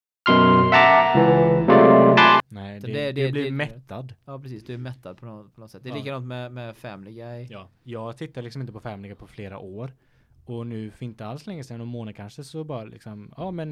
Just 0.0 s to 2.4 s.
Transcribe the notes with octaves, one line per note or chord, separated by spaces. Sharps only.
F#2 B2 C6 F6
E5 F#5 A5 A#5 D6
C#2 E3
C3 F#3 G#3 A3 F4 D5
G#5 A5 B5 C6 D6 F#6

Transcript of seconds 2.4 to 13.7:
Nej, det, det- det, det- blir det- mättad. Ja, precis. Du är mättad på något, på något sätt. Det är Ja. likadant med, med Family Guy. Ja. Jag tittar liksom inte på Family Guy på flera år. Och nu för inte alls länge sedan, någon månad kanske, så bara liksom, ja men